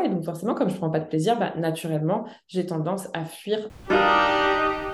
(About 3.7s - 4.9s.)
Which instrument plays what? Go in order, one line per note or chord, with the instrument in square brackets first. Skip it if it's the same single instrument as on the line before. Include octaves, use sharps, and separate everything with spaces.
[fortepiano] G3 F4 A#4 [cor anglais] D4 [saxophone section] D#4 D#5 [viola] G4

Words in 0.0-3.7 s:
Et donc, forcément, comme je prends pas de plaisir, bah, naturellement, j'ai tendance à fuir